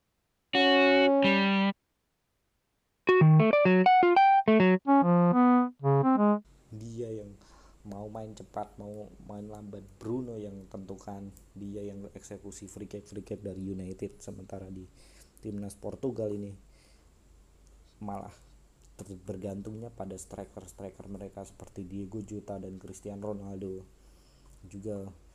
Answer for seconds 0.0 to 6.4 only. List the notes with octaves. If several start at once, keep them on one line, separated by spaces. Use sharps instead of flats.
C#4 F#4
G3
F#4
D#3
A3
D5
F#3
F#5
F4
G5
A3
F#3
C#4
F3
B3
C#3
C4
G#3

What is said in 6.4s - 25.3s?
dia yang mau main cepat mau main lambat. Bruno yang tentukan dia yang eksekusi free kick free kick dari United sementara di timnas Portugal ini malah bergantungnya pada striker-striker mereka seperti Diego Jota dan Cristiano Ronaldo. Juga